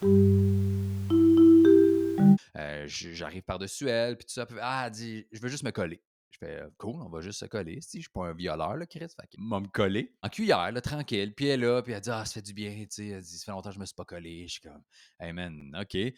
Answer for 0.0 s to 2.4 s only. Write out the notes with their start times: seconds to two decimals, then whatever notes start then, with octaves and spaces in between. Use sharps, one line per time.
0.02 G2 G3 G4
1.10 E4
1.37 E4
1.65 G4
2.18 D3 G3